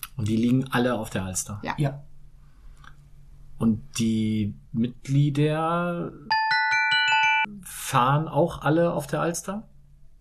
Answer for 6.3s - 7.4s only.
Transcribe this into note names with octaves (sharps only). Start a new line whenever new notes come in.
A5 A6
F#6 B6
F#6 D7
F#6 F#7
A5 E7
D7